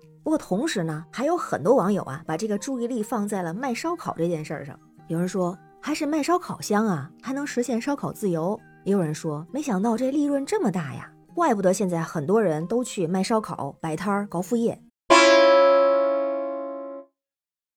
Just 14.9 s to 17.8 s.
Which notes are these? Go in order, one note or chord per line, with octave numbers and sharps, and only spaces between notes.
C#4 E4 F4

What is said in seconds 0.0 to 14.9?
不过同时呢，还有很多网友啊，把这个注意力放在了卖烧烤这件事儿上。有人说还是卖烧烤香啊，还能实现烧烤自由。也有人说没想到这利润这么大呀。怪不得现在很多人都去卖烧烤、摆摊儿、搞副业。